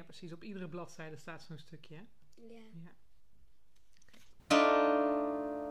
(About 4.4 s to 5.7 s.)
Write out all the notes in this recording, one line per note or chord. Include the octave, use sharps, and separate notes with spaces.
A3 D4 D#4 F4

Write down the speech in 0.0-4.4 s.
precies. Op iedere bladzijde staat zo'n stukje, hè? Ja. Ja.